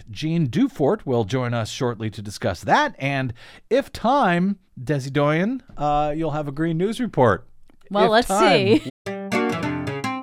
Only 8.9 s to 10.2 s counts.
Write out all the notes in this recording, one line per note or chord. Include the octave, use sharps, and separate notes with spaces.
G3
A#3 D4 F#4
F#2 E3
F2 C3 D4
C#3
C4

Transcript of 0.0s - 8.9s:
Jean Dufort will join us shortly to discuss that. And if time, Desi Doyen, uh, you'll have a green news report. Well, If let's time, see.